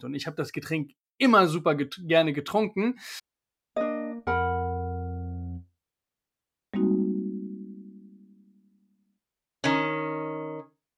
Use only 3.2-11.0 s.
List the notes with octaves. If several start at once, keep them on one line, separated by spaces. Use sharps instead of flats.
A#3 D4 D#5
F2 A#4 F#5 B5
G3 G#3 A#3 C4 D#4 F#4
D#3 C#4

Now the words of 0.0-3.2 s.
Und ich habe das Getränk immer super get gerne getrunken.